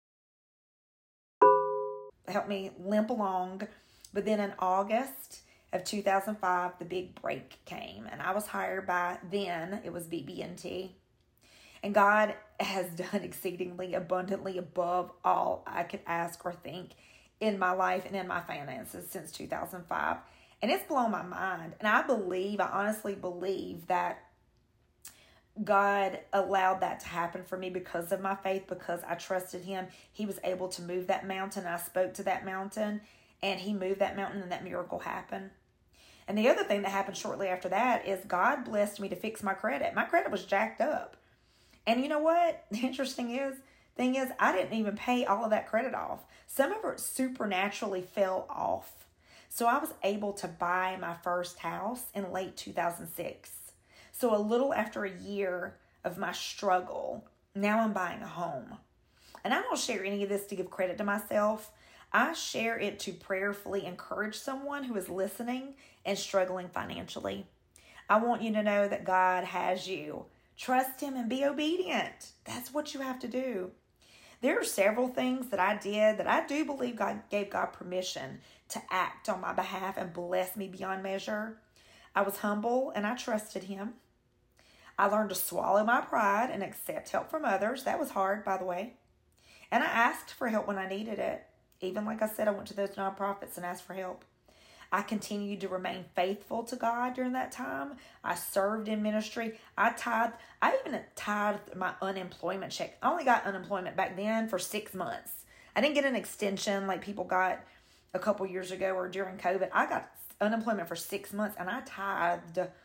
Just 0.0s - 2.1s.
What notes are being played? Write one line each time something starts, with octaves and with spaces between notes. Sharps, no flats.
G#4 C5 B5 D6